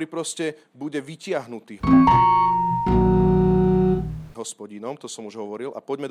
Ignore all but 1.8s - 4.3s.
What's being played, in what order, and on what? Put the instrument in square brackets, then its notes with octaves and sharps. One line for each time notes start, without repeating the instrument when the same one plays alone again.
[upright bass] E3 C4 [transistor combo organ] C#6
[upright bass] B2 F3 [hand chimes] A#5
[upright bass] A#1 D#3 [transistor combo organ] F#3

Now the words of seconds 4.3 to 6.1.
hospodinom, to som už hovoril. A poďme